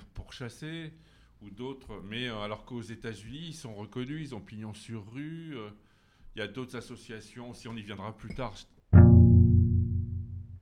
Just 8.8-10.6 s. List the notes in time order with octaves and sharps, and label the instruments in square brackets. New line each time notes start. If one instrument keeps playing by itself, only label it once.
[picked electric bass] F#1 F2 A#2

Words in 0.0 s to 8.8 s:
pourchassés ou d'autres, mais euh, alors qu'aux États-Unis, ils sont reconnus, ils ont pignon sur rue. Il y a d'autres associations, si on y viendra plus tard,